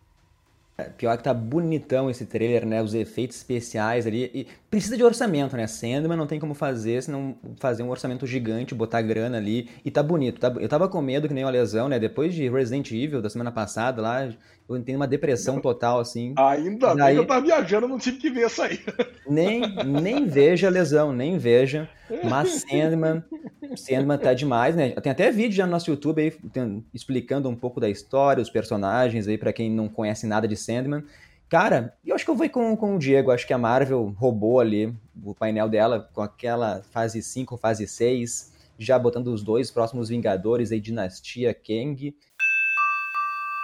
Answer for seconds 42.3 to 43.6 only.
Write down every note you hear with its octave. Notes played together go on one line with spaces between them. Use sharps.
G6 E7
D6
D6